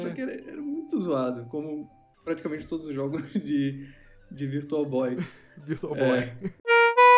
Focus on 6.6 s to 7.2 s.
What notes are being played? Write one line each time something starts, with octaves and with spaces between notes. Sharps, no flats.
A#4
B4